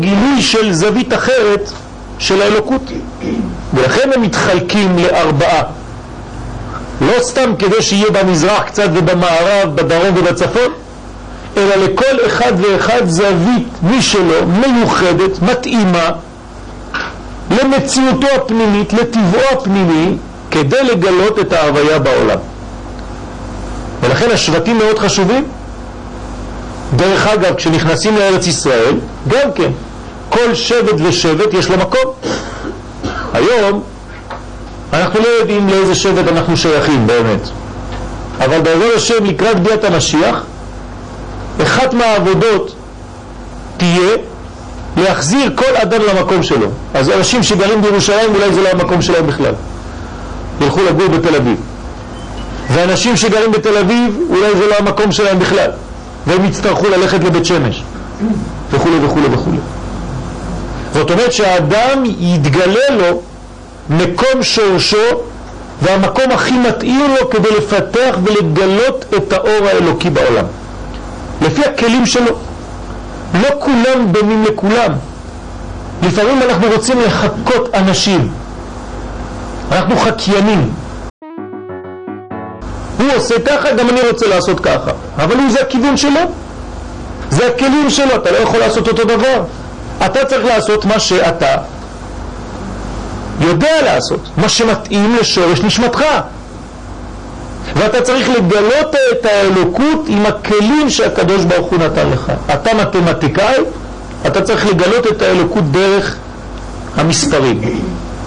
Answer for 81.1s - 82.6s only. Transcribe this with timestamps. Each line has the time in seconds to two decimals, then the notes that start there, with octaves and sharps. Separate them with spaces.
81.22 D#4
81.30 E4
81.38 G#2 F#4
81.53 G#2
81.69 F#2
81.84 F#2 F#4
82.07 G#2
82.30 F#2 A2 F#4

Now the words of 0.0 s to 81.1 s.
גילוי של זווית אחרת של האלוקות. ולכן הם מתחלקים לארבעה. לא סתם כדי שיהיה במזרח קצת ובמערב, בדרום ובצפון, אלא לכל אחד ואחד זווית משלו, מיוחדת, מתאימה, למציאותו הפנימית, לטבעו הפנימי, כדי לגלות את ההוויה בעולם. ולכן השבטים מאוד חשובים. דרך אגב, כשנכנסים לארץ ישראל, גם כן, כל שבט ושבט יש לו מקום. היום אנחנו לא יודעים לאיזה שבט אנחנו שייכים באמת, אבל בעזרת השם לקראת ביאת המשיח, אחת מהעבודות תהיה להחזיר כל אדם למקום שלו. אז אנשים שגרים בירושלים אולי זה לא המקום שלהם בכלל. ילכו לגור בתל אביב. ואנשים שגרים בתל אביב, אולי זה לא המקום שלהם בכלל, והם יצטרכו ללכת לבית שמש, וכו' וכו' וכו'. זאת אומרת שהאדם יתגלה לו מקום שורשו והמקום הכי מתאים לו כדי לפתח ולגלות את האור האלוקי בעולם. לפי הכלים שלו. לא כולם דומים לכולם. לפעמים אנחנו רוצים לחכות אנשים. אנחנו חקיינים.